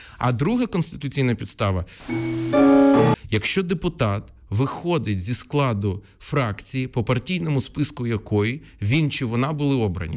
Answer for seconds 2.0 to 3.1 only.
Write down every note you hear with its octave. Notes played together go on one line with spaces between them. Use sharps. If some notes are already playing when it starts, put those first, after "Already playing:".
B2 E4 C#7
C#4 D#4 G#4 D5 F#5
B2 D#3 A3 D6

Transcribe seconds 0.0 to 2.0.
А друга конституційна підстава,